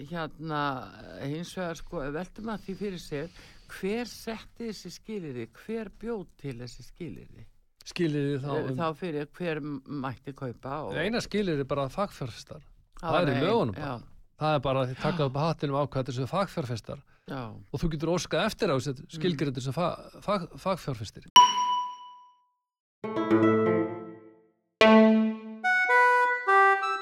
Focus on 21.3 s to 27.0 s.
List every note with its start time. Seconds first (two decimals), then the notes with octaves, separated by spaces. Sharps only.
21.36 B5
23.04 A3
23.16 E4
23.31 A2
23.43 E5
23.66 F3
24.81 A3
25.64 F#5
25.89 B4
26.47 G4
26.82 E6